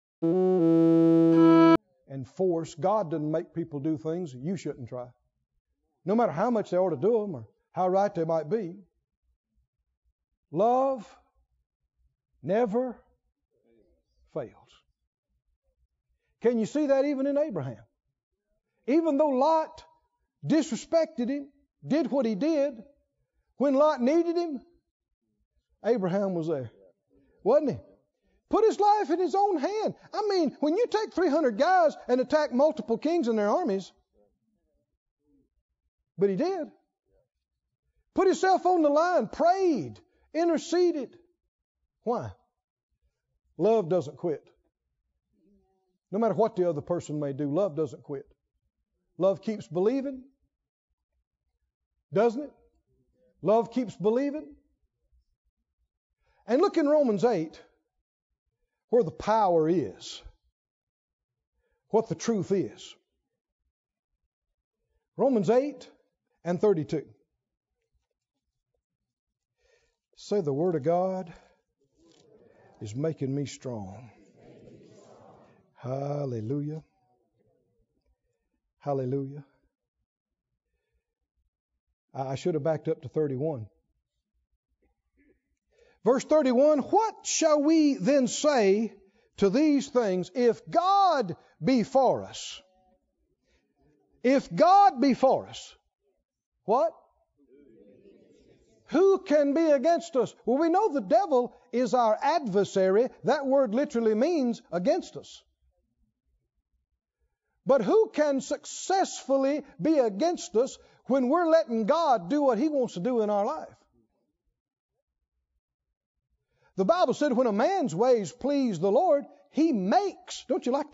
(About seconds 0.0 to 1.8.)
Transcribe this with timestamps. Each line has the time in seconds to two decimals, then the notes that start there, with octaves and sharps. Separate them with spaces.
0.23 E3
0.33 F#3
0.59 E3
1.39 E4